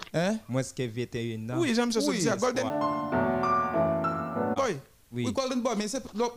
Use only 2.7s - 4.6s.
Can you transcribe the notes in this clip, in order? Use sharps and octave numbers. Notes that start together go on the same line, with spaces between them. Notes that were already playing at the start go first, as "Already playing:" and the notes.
Already playing: D3 A3 D4
C6
E2 B2 F#3 A3
D6
F#2 E3 A3 E4
E6
A2 F#3 B3 D4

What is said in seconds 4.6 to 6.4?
Boy. oui. Oui. Golden Boy mais c'est